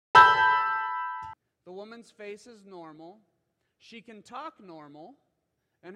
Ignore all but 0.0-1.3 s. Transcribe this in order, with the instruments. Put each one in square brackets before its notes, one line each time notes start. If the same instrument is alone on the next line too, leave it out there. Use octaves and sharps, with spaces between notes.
[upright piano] A5 B5 E6 G6